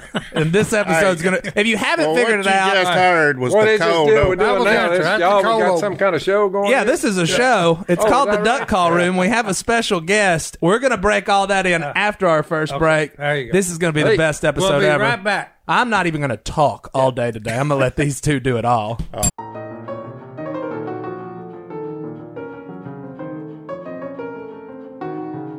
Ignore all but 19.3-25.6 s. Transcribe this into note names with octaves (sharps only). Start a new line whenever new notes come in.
A2 A#5
A2 D#5
A#2
A#2 C#5
C3
C3
D#3 D#5
C#5
D#3 C5
A#4
A#2 A4
A#2 F#4
F3 F#4
F3
A3
F3
D#3 A4
D#3
A#2
A#2
C#4 A#4
C#4
F#3
C#3
C4
D#3 C5
A3
A3
F3 C#5
C4 D#5
C#4 C#5
C#4 A#4
A3
A3
C4
C4
D#3 F#4
D#3
C#3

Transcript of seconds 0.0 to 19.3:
and this episode's gonna. If you haven't well, figured what it you out, just heard was What the is this cold we're open. doing now? This- y'all cold got some kind of show going yeah, here? this is a show. It's Oh, called the that Duck Call Room. We have a special guest. We're gonna break all that in uh, after our first break. there you go. This is gonna be the best episode we'll be ever. right back. I'm not even gonna talk all day today. I'm gonna let these two do it all.